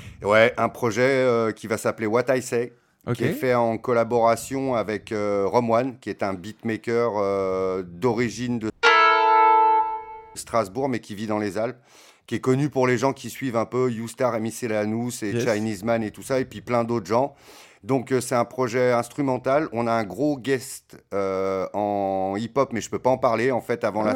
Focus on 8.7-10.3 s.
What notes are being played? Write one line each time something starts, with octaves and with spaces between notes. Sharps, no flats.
E4 A4 A#4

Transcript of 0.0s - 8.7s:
Ouais, un projet euh, qui va s'appeler What I Say, Qui est fait en collaboration avec euh, Romwan, qui est un beatmaker euh, d'origine de